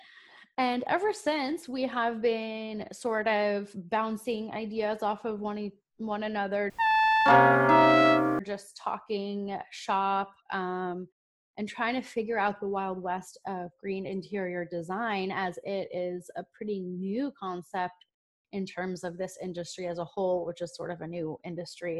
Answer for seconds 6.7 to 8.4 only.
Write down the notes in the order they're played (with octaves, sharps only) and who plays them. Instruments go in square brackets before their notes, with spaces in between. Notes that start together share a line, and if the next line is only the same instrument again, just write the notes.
[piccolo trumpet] A5
[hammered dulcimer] C3 A#3 C#4
[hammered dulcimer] D#4 [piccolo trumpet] E5